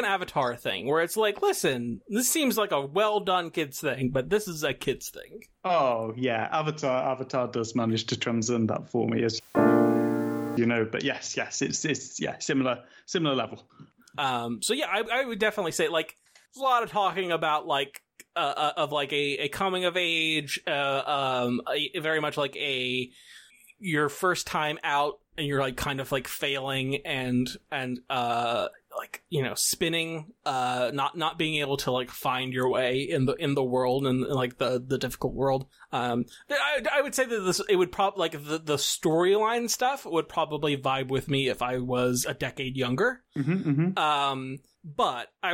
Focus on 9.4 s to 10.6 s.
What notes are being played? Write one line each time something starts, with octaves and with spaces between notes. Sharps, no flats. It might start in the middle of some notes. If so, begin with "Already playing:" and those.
A#2 A3 D4 F4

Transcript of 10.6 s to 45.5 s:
you know. But yes, yes, it's it's yeah similar similar level. Um, so yeah, I, I would definitely say like a lot of talking about like uh, uh, of like a, a coming of age, uh, um, a, very much like a your first time out and you're like kind of like failing and and uh like you know spinning uh not not being able to like find your way in the in the world and like the the difficult world um i, I would say that this it would probably like the the storyline stuff would probably vibe with me if i was a decade younger um, but I